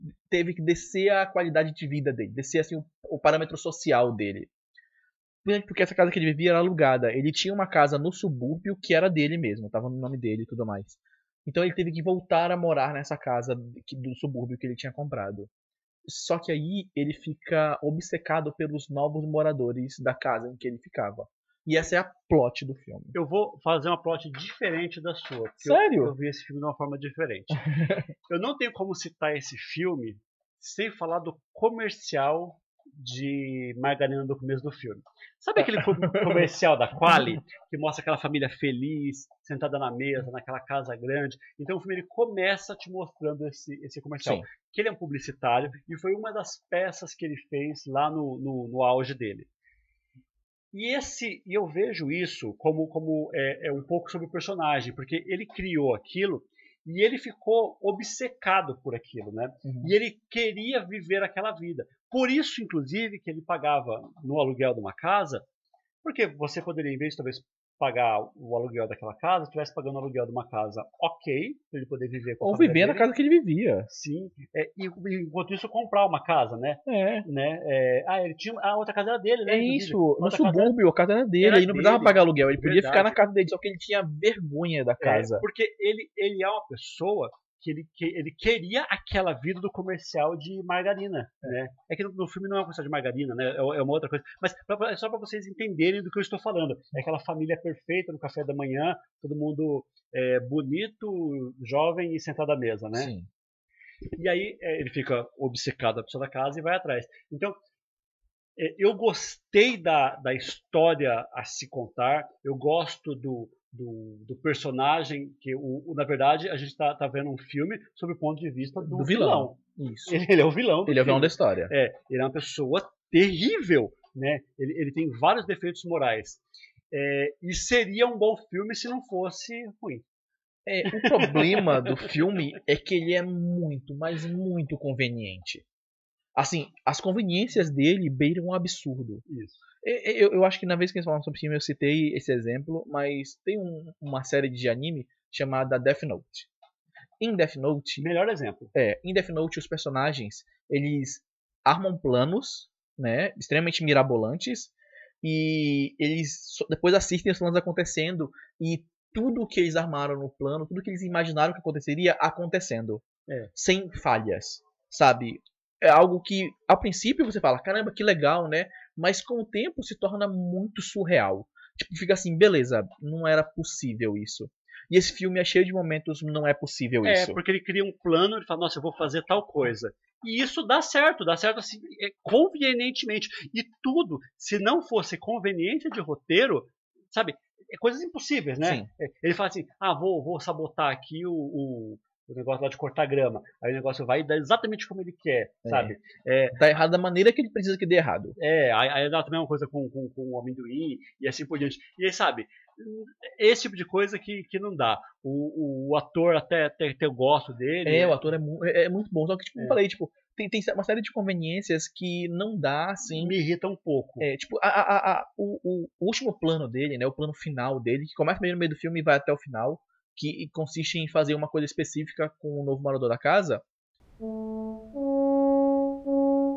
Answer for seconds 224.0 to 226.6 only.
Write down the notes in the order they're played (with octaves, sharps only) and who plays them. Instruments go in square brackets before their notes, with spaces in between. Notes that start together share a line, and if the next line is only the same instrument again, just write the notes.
[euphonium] A3
C#4
C#4